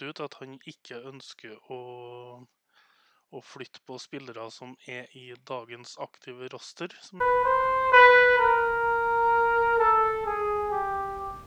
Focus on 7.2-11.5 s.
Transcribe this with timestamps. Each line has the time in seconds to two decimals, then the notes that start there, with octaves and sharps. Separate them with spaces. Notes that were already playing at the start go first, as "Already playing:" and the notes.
Already playing: B4
7.45 C5
7.92 B4
8.39 A#4
9.79 A4
10.26 G#4
10.72 G4